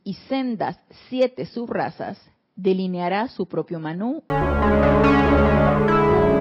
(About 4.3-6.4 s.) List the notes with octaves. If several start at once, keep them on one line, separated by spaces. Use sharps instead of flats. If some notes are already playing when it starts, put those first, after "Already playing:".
Already playing: D3 C#4
D2
G#3
D3
C#4
D2
G#3
D3
E4
F#2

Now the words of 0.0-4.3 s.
y sendas siete subrazas delineará su propio manú